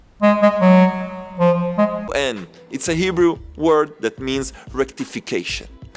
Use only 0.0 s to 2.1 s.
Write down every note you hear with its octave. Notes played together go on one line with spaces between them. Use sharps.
G#3
G#3
F#3
F3
G#3